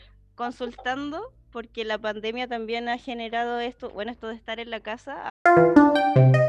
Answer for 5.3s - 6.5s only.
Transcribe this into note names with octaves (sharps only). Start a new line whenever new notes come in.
F4
E3
D4
G5
C3
D#5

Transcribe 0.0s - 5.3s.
consultando porque la pandemia también ha generado esto, bueno, esto de estar en la casa